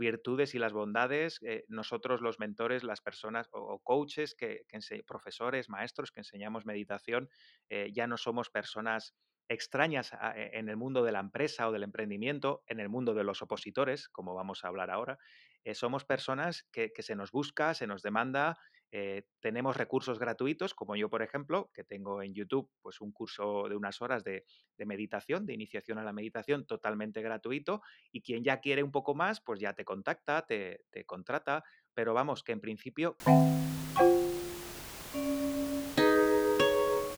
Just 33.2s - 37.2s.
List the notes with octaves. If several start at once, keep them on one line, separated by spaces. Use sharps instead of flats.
D#3 C4 E5 F#5 G5
F4 C5 F#5 G5 C#6
C#4 D5
D#4 G#4 B4 A#5
C#5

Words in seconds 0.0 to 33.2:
virtudes y las bondades. eh, nosotros, los mentores, las personas o, coaches, que, profesores, maestros que enseñamos meditación, eh, ya no somos personas extrañas e- en el mundo de la empresa o del emprendimiento, en el mundo de los opositores, como vamos a hablar ahora somos personas que se nos busca, se nos demanda, eh, tenemos recursos gratuitos, como yo, por ejemplo, que tengo en YouTube pues un curso de unas horas de, meditación, de iniciación a la meditación, totalmente gratuito, y quien ya quiere un poco más, pues ya te contacta, te, contrata, pero vamos, que en principio